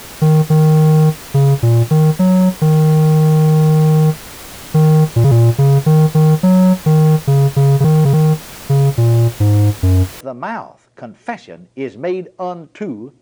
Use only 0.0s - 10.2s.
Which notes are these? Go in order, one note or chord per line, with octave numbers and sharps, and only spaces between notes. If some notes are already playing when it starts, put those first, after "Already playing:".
D#3
D#3
C#3
A#2
D#3
F#3
D#3
D#3
A#2
C#3
A#2
C#3
D#3
D#3
F#3
D#3
C#3
C#3
C#3
D#3
C#3
D#3
C#3
A#2
G#2
F#2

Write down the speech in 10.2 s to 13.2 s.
the mouth confession is made unto